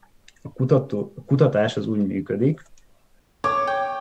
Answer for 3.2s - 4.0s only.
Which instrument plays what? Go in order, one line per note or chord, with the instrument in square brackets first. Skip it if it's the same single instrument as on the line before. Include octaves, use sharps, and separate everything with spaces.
[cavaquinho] C#5 [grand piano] D6
[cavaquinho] G5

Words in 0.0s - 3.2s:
a, kutató, a kutatás az úgy működik,